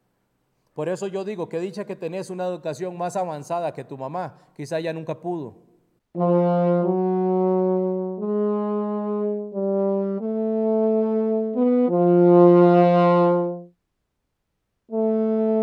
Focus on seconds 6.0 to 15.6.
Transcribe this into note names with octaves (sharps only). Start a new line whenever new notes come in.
F3
F#3
G#3
G3
A3
B3
F3
A3